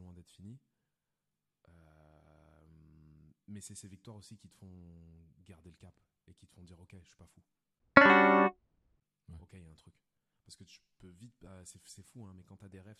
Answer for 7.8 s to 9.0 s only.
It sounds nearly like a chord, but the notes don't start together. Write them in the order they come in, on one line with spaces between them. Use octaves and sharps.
C#4 D4 G3 F#4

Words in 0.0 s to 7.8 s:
loin d'être fini. Euh, mais c'est ces victoires aussi qui te font garder le cap et qui te font dire ok, je suis pas fou.